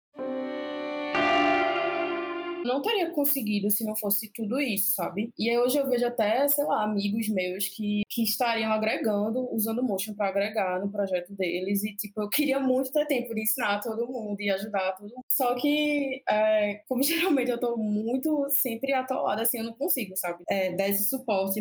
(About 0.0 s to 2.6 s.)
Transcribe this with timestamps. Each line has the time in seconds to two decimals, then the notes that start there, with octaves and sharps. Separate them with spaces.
0.19 C4 D4 F#4
1.15 D2 F4 G4 F5 F#6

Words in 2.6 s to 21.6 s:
não teria conseguido se não fosse tudo isso, sabe? E aí hoje eu vejo até, sei lá, amigos meus que, que estariam agregando, usando motion para agregar no projeto deles. E, tipo, eu queria muito ter tempo de ensinar todo mundo e ajudar ajudar tudo. Só que, é, como geralmente eu tô muito sempre atolada, assim, eu não consigo, sabe? É, dar esse suporte,